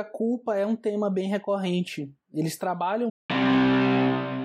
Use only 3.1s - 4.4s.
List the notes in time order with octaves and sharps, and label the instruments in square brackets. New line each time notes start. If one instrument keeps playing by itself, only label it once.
[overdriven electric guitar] C3 G3